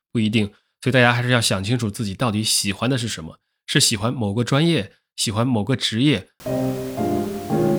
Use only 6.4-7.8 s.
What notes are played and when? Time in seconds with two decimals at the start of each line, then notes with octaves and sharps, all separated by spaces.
6.46 C3 G3 C4 D#5
6.97 G2 F3 G#3 F5
7.50 D#3 G#3 C#4 F4 G5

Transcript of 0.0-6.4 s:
不一定。所以大家还是要想清楚自己到底喜欢的是什么：是喜欢某个专业，喜欢某个职业。